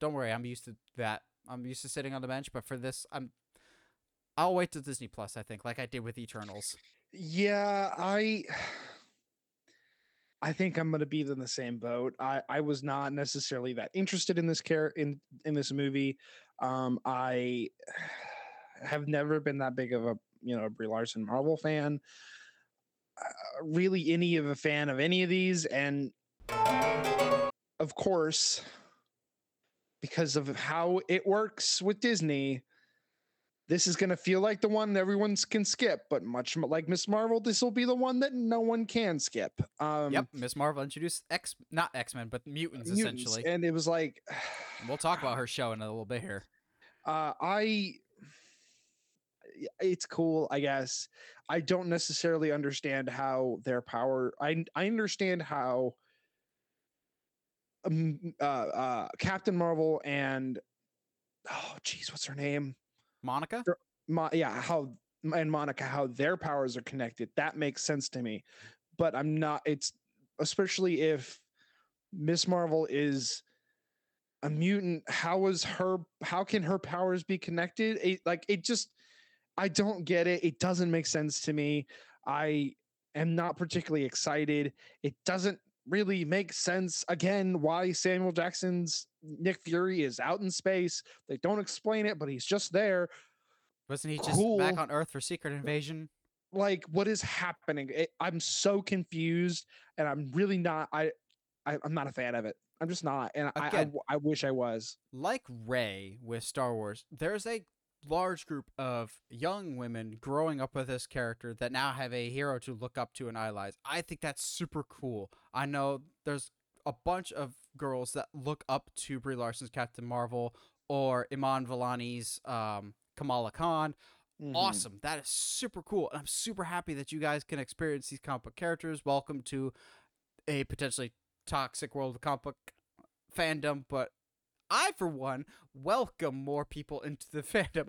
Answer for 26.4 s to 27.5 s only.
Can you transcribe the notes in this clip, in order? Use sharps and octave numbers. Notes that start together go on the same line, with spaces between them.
A#2 A4
G3 A3 C4
D3 D#3 A#4
G4 G#4 C5
D#3 B3 B4 C#5
C#5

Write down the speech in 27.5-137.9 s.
of course, because of how it works with Disney, this is going to feel like the one everyone can skip, but much like Miss Marvel, this will be the one that no one can skip. Um, yep, Miss Marvel introduced X, not X Men, but mutants, mutants, essentially, and it was like we'll talk about her show in a little bit here. Uh, I, it's cool, I guess. I don't necessarily understand how their power. I I understand how. Um, uh, uh, Captain Marvel and oh, geez, what's her name? Monica? Mo- yeah, how and Monica, how their powers are connected. That makes sense to me. But I'm not, it's especially if Miss Marvel is a mutant, how is her how can her powers be connected? It, like it just I don't get it. It doesn't make sense to me. I am not particularly excited. It doesn't really make sense again why Samuel Jackson's Nick Fury is out in space. They don't explain it, but he's just there. Wasn't he just back on Earth for Secret Invasion? Like, what is happening? It, I'm so confused, and I'm really not. I, I am not a fan of it. I'm just not, and Again, I, I I wish I was. Like Rey with Star Wars, there's a large group of young women growing up with this character that now have a hero to look up to and idolize. I think that's super cool. I know there's a bunch of girls that look up to Brie Larson's Captain Marvel or Iman Vellani's um, Kamala Khan. Mm-hmm. Awesome. That is super cool. And I'm super happy that you guys can experience these comic book characters. Welcome to a potentially toxic world of comic book fandom, but I, for one, welcome more people into the fandom.